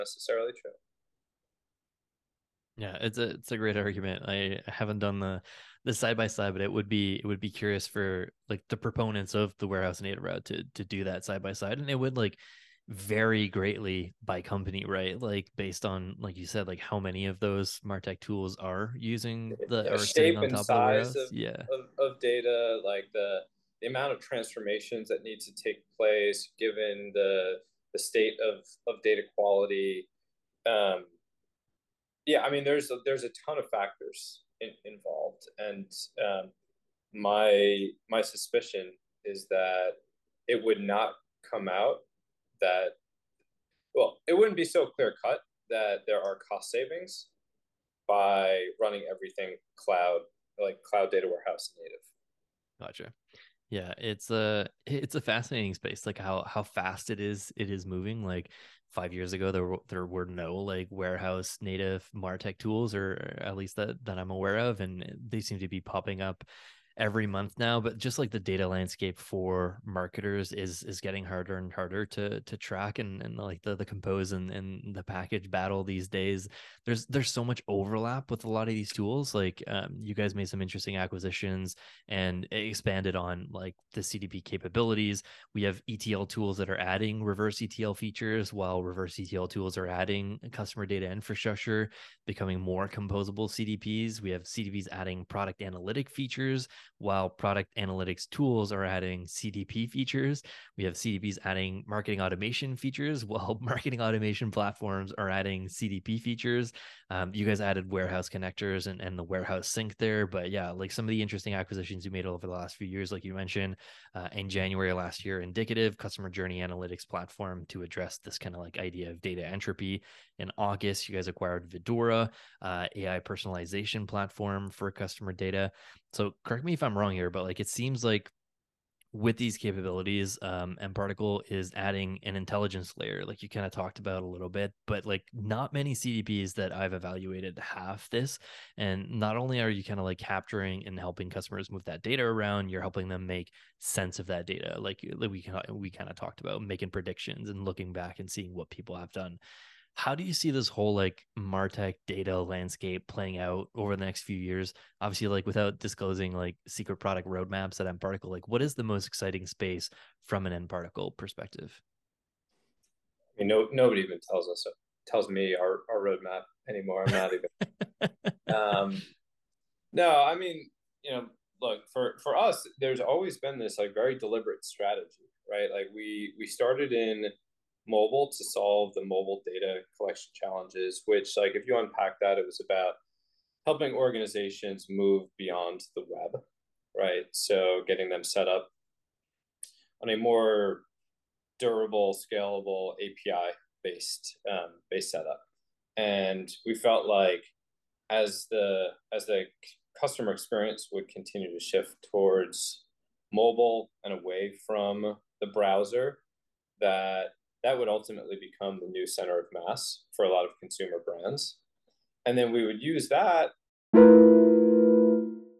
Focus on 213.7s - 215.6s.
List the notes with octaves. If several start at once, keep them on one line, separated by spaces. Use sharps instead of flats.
A3 E4 F4 A#4 B4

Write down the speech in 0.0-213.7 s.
necessarily true. Yeah it's a it's a great argument. I haven't done the the side by side but it would be it would be curious for like the proponents of the warehouse native route to to do that side by side. And it would like vary greatly by company, right? Like based on, like you said, like how many of those Martech tools are using the yeah, shape and size of, yeah. Of, of, data, like the the amount of transformations that need to take place given the the state of of data quality. Um, yeah, I mean, there's a, there's a ton of factors in, involved, and um, my my suspicion is that it would not come out that, well, it wouldn't be so clear cut that there are cost savings by running everything cloud, like cloud data warehouse native. Gotcha. Yeah, it's a it's a fascinating space. Like how how fast it is it is moving. Like five years ago, there there were no like warehouse native Martech tools, or at least that that I'm aware of, and they seem to be popping up every month now but just like the data landscape for marketers is is getting harder and harder to to track and, and like the the compose and, and the package battle these days. There's there's so much overlap with a lot of these tools. Like um, you guys made some interesting acquisitions and expanded on like the cdp capabilities. We have etl tools that are adding reverse etl features while reverse etl tools are adding customer data infrastructure becoming more composable cdps we have cdps adding product analytic features while product analytics tools are adding CDP features. We have CDPs adding marketing automation features, while marketing automation platforms are adding CDP features. Um, you guys added warehouse connectors and, and the warehouse sync there. But yeah, like some of the interesting acquisitions you made over the last few years, like you mentioned uh, in January last year, Indicative customer journey analytics platform to address this kind of like idea of data entropy. In August, you guys acquired Vidora, uh, AI personalization platform for customer data. So correct me if I'm wrong here, but like it seems like with these capabilities, um, Particle is adding an intelligence layer, like you kind of talked about a little bit, but like not many CDPs that I've evaluated have this. And not only are you kind of like capturing and helping customers move that data around, you're helping them make sense of that data, like, like we we kind of talked about making predictions and looking back and seeing what people have done. How do you see this whole like Martech data landscape playing out over the next few years? Obviously, like without disclosing like secret product roadmaps at mParticle, like what is the most exciting space from an mParticle perspective? I mean, no, nobody even tells us tells me our, our roadmap anymore. I'm not even. um, no, I mean, you know, look for for us, there's always been this like very deliberate strategy, right? Like we we started in mobile to solve the mobile data collection challenges, which, like, if you unpack that, it was about helping organizations move beyond the web, right? So getting them set up on a more durable, scalable API based um, based setup. And we felt like as the as the customer experience would continue to shift towards mobile and away from the browser, that that would ultimately become the new center of mass for a lot of consumer brands. And then we would use that